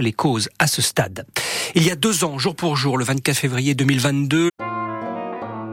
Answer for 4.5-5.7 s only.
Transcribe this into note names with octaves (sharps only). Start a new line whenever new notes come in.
A2 F4
E4
F#3 A#3
D#4
B3
A2 A#3
A3